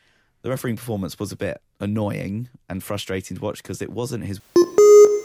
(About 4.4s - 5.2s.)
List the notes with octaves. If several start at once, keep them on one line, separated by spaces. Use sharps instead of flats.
F4
G#4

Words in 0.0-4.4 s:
the refereeing performance was a bit annoying and frustrating to watch because it wasn't his